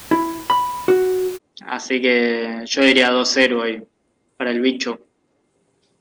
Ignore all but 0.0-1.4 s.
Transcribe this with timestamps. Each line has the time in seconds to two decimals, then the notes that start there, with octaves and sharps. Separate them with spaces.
0.11 E4
0.50 B5
0.88 F#4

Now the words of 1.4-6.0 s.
Así que yo diría 2-0 ahí, para el bicho.